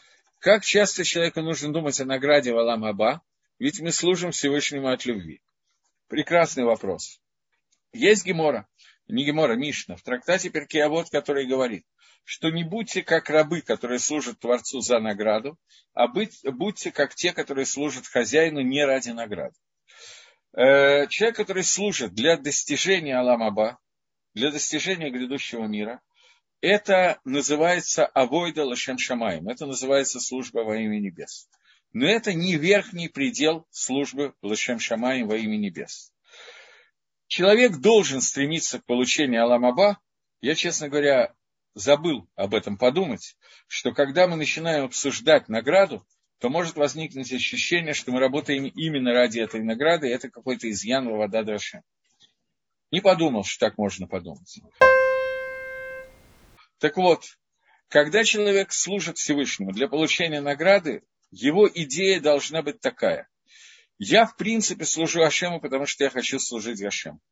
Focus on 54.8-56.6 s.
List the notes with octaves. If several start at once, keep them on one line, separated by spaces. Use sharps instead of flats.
C5